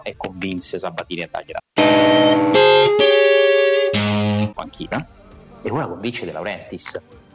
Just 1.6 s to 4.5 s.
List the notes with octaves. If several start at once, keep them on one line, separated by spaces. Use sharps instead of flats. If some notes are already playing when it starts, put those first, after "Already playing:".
D4 D#4 B4 D#5
F#4 G#4 C5 A5
G4 C#5
G#2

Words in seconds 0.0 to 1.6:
e convinse Sabatini a dargli la